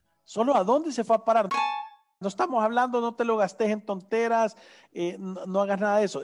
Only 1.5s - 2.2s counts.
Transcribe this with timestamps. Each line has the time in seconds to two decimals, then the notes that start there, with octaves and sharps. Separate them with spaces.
1.51 C#6
1.54 G#5
1.57 A5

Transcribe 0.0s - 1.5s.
Solo a dónde se fue a parar.